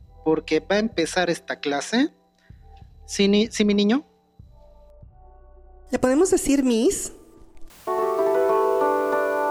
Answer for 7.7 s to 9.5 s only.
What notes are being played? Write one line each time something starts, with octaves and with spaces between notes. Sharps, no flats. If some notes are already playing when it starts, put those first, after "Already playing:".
A3 F#4
G4 A4
E4 G4
A4
B4
A3
D4
D4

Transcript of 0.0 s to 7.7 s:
porque va a empezar esta clase. ¿Sí, mi niño? ¿Le podemos decir Miss?